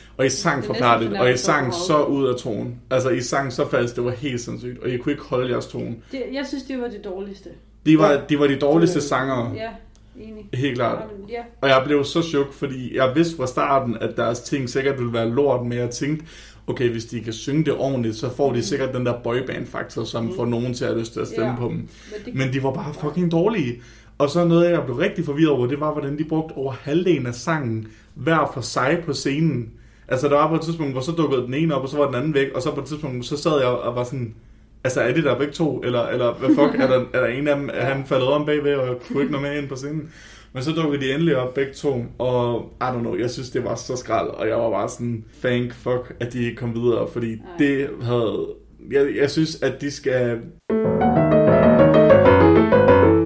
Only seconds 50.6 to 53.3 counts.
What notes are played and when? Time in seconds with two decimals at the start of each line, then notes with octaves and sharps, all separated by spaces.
50.70 A3
50.84 E1
51.00 D#2 F#5
51.15 D#3 E5
51.31 A3 D#5
51.47 E1 E5
51.62 D#2 D#5
51.79 D#3 C#5
51.94 A3 D#5
52.10 G#1 C#5
52.25 F#2 B4
52.40 E3 G#4
52.56 A3 A4
52.72 G#1 B4
52.88 F#2 B4
53.02 E3 A4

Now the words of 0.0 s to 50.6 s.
Og I sang Det forfærdeligt, og I sang så ud af tonen. Altså, I sang så falsk, det var helt sindssygt. Og I kunne ikke holde jeres tone. Det, jeg synes, det var det dårligste. De var, Ja. de, var de dårligste Det- sangere. Ja, enig. Helt klart. Jamen, Ja, Og jeg blev så chok, fordi jeg vidste fra starten, at deres ting sikkert ville være lort, men jeg tænkte, okay, hvis de kan synge det ordentligt, så får de sikkert den der boyband-faktor, som får nogen til at lyst til at stemme Ja. på dem. men det, Men de var bare fucking dårlige. Og så noget, jeg blev rigtig forvirret over, det var, hvordan de brugte over halvdelen af sangen hver for sig på scenen. Altså, der var på et tidspunkt, hvor så dukkede den ene op, og så var den anden væk, og så på et tidspunkt, så sad jeg og var sådan, altså, er det der begge to? Eller, eller hvad fuck, er der, er der en af dem, er han faldet om bagved, og kunne ikke nå med ind på scenen? Men så dukkede de endelig op begge to, og I don't know, jeg synes, det var så skrald, og jeg var bare sådan, thank fuck, at de ikke kom videre, fordi Nej. det havde... Jeg, jeg synes, at de skal